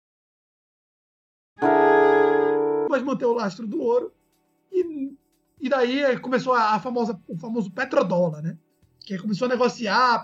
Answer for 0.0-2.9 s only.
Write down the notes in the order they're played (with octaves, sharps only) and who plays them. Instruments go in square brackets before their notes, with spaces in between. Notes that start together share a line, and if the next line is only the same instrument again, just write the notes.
[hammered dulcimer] D3 E4 A#4 [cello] G#4